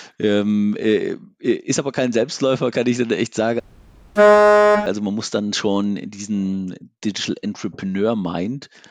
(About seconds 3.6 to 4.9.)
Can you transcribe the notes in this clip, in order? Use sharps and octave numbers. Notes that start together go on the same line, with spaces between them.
G#3